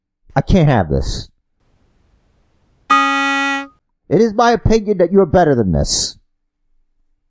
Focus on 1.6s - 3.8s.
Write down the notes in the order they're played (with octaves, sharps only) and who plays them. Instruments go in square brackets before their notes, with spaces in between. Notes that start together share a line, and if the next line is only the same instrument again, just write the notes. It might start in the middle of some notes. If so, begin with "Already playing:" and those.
[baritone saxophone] C#4 [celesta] D#6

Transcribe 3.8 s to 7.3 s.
It is my opinion that you're better than this.